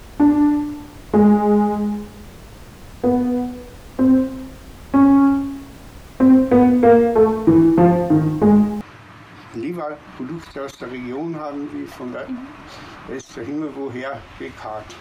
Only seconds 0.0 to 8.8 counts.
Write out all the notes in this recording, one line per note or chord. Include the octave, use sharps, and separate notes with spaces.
D4
G#3
B3
C4
C#4
C4
B3
A#3
A3
E3
F3
D#3
G#3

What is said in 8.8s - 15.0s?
lieber Produkte aus der Region haben, wie von der mhm. West der Himmel woher bekarrt.